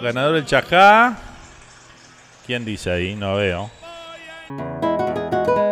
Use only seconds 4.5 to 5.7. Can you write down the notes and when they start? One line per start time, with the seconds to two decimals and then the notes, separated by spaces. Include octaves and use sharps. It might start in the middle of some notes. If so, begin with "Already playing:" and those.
Already playing: C#3
4.58 E2
4.82 G#3 E4
4.99 F#4
5.07 E2
5.16 G#4
5.31 G#3 F#4
5.47 B4
5.56 G#3